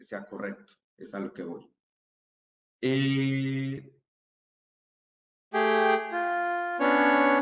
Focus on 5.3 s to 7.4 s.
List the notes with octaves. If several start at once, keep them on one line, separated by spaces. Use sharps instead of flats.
A3 G4 G#4 G5
F4
B3 C#4 D4 C#5